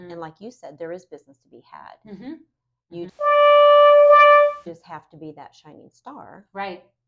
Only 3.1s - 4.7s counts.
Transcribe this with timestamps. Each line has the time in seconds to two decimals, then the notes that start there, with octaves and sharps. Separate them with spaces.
3.21 D5
4.08 D5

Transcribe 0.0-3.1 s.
Mhm. And like you said, there is business to be had. hmm You Mhm.